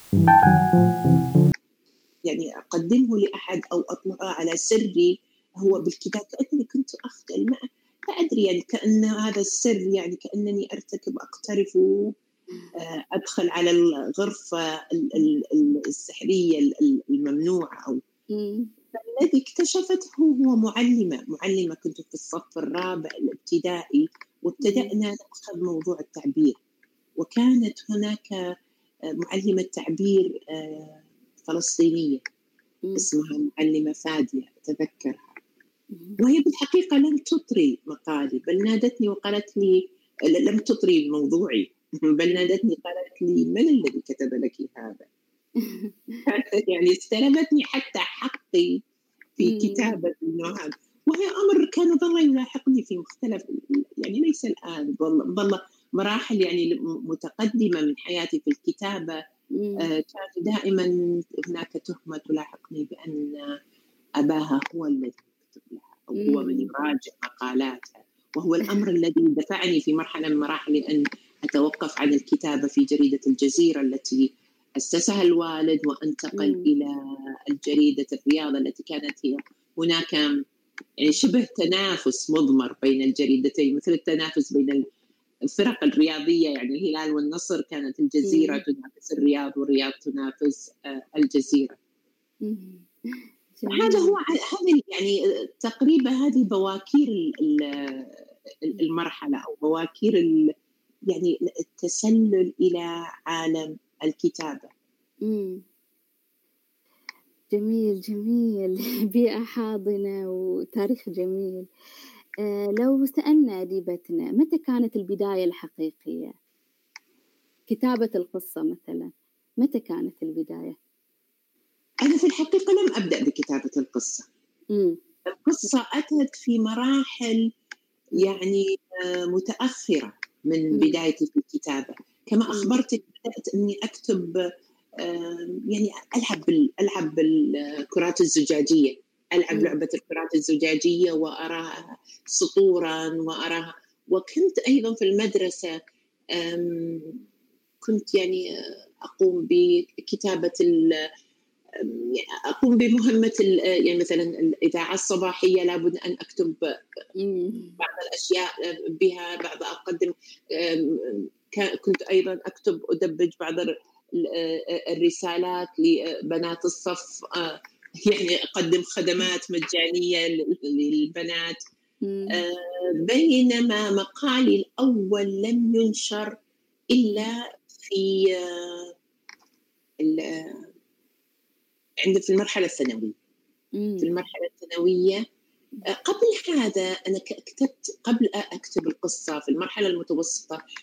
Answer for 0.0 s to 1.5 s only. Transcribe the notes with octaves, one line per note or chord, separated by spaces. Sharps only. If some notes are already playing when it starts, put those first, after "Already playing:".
G2 E3
G5 A5
F#2 D#3 F#3 F#5 G#5
A2 F3
F2 C3 E3
D3 F3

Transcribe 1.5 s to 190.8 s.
يعني أقدمه لأحد أو أطلعه على سري هو بالكتاب. كأنني كنت أخجل ما لا أدري يعني كأن هذا السر يعني كأنني أرتكب أقترف أدخل على الغرفة السحرية الممنوعة أو الذي اكتشفته هو معلمة معلمة كنت في الصف الرابع الابتدائي وابتدأنا نأخذ موضوع التعبير. وكانت هناك معلمة تعبير فلسطينية اسمها معلمة فادية أتذكرها. وهي بالحقيقة لم تطري مقالي بل نادتني وقالت لي لم تطري موضوعي. بل نادتني قالت لي من الذي كتب لك هذا؟ يعني استلمتني حتى حقي في كتابة النوع هذا وهي أمر كان ظل يلاحقني في مختلف يعني ليس الآن ظل مراحل يعني متقدمة من حياتي في الكتابة. آه كان دائما هناك تهمة تلاحقني بأن أباها هو الذي يكتب لها أو هو من يراجع مقالاتها وهو الأمر الذي دفعني في مرحلة من مراحل أن أتوقف عن الكتابة في جريدة الجزيرة التي أسسها الوالد وأنتقل مم. إلى الجريدة الرياضة التي كانت هي هناك يعني شبه تنافس مضمر بين الجريدتين مثل التنافس بين الفرق الرياضية يعني الهلال والنصر كانت الجزيرة مم. تنافس الرياض والرياض تنافس الجزيرة هذا هو هذه يعني تقريبا هذه بواكير المرحلة أو بواكير يعني التسلل إلى عالم الكتابة. مم. جميل جميل. بيئة حاضنة وتاريخ جميل. آه لو سألنا أديبتنا متى كانت البداية الحقيقية؟ كتابة القصة مثلا متى كانت البداية؟ أنا في الحقيقة لم أبدأ بكتابة القصة. مم. القصة أتت في مراحل يعني متأخرة. من بدايتي في الكتابة. كما أخبرتك بدأت أني أكتب يعني ألعب بال ألعب بالكرات الزجاجية. ألعب لعبة الكرات الزجاجية وأراها سطورا وأراها. وكنت أيضا في المدرسة كنت يعني أقوم بكتابة أقوم بمهمة يعني مثلا الإذاعة الصباحية لابد أن أكتب بعض الأشياء بها بعض أقدم. كنت أيضا أكتب أدبج بعض الرسالات لبنات الصف. يعني أقدم خدمات مجانية للبنات. بينما مقالي الأول لم ينشر إلا في عند في المرحلة الثانوية. في المرحلة الثانوية قبل هذا أنا كتبت قبل أكتب القصة في المرحلة المتوسطة